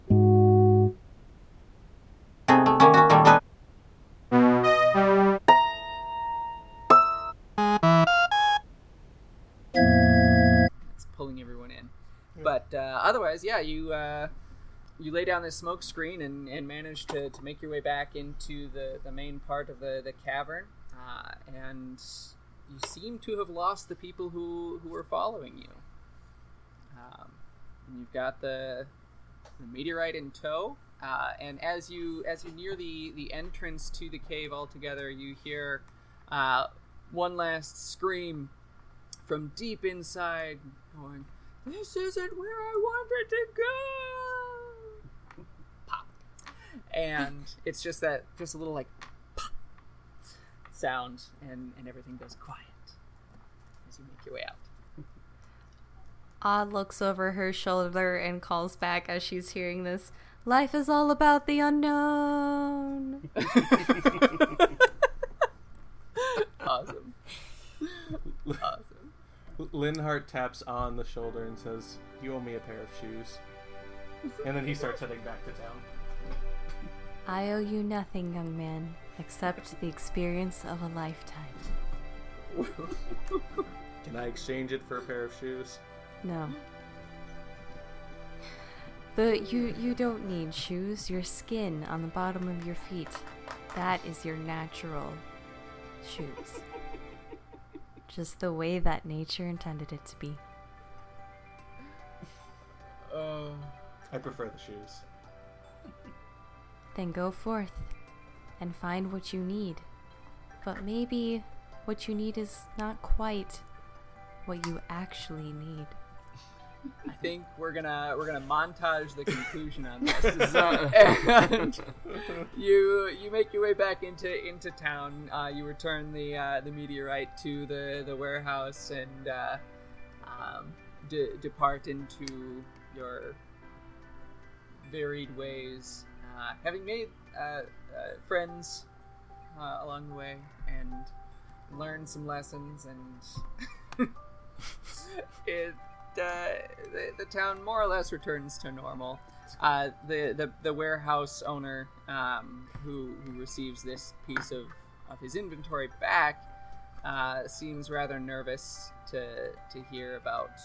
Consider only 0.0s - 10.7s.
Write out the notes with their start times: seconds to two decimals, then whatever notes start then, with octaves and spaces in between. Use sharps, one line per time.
0.10 G#2 G#3 F#4
2.48 C3 A3 B3 D#4 G#4
2.66 A3
2.80 D#3 A#3 C#4
2.94 C#4 F#4
3.10 A#2 D#3 G3 A3 A#3 A4
3.25 B3 D4 D#4 A4 B4 G#5
4.31 B2
4.63 D#5
4.94 G3
5.48 A#5
6.90 E6
7.58 G#3
7.83 E3
8.07 F5
8.31 G#5
9.76 E2 A2 F3 A#3 E5 G#6